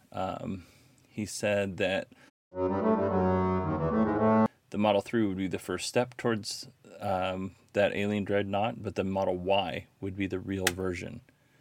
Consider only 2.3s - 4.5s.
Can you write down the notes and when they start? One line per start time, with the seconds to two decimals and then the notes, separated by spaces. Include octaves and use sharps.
2.54 F#2 F#3
2.68 G2 G3
2.82 A2 A3
2.95 G2 G3
3.09 F#2 F#3
3.63 D#2 D#3
3.77 E2 E3
3.91 A2 A3
4.04 G#2 G#3
4.18 A2 A3